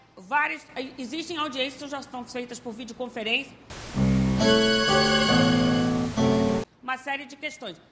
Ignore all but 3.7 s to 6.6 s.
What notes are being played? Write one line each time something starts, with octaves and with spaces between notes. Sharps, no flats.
C2
A3 E4 A4 C#5 F#6 G#6
D2 G4 C6
A1 B2
F#2 C3 A3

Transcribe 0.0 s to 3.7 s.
várias, existem audiências que já estão feitas por videoconferência,